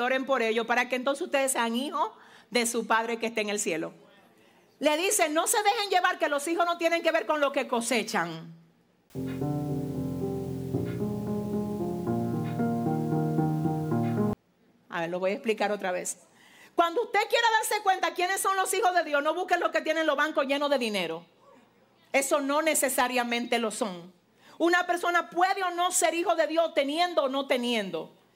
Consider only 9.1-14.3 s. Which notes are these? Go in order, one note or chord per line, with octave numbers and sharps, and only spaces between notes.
F1
D3
F1
F1
G3
F1
A#1
G#3
G#3
G#3
F3
A#2
D#3
A#3
D#3
D#3
D#3
D#3
A#2
G#3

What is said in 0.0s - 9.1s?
oren por ellos para que entonces ustedes sean hijos de su Padre que está en el cielo. Le dice, no se dejen llevar que los hijos no tienen que ver con lo que cosechan.